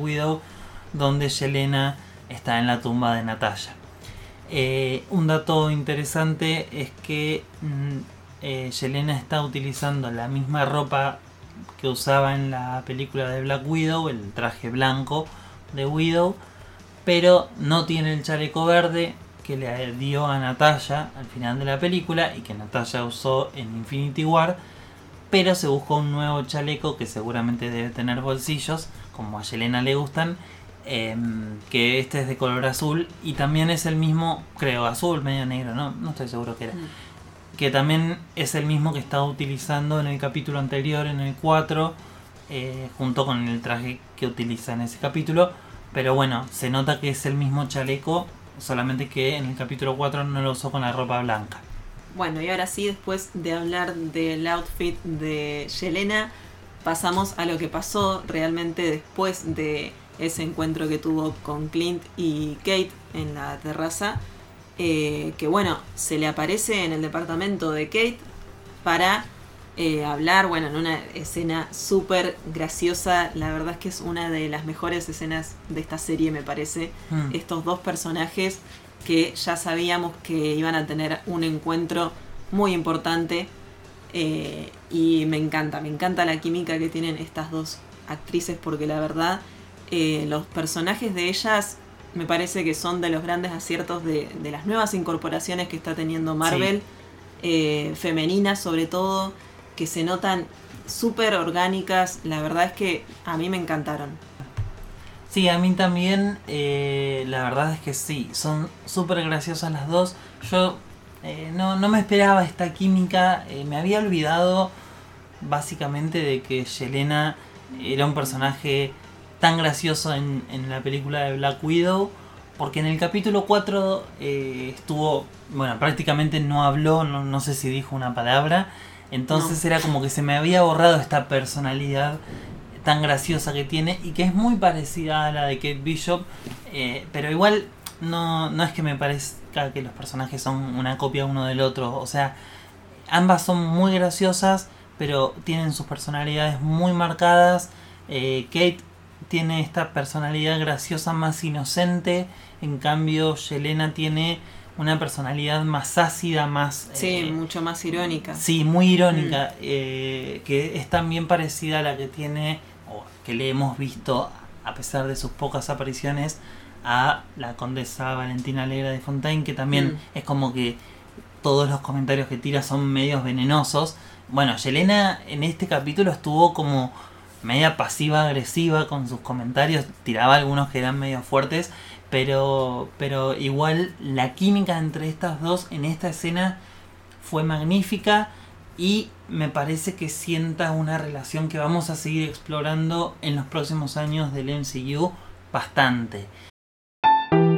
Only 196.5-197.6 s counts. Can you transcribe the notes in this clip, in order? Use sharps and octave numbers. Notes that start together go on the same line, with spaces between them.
A5
E3 G4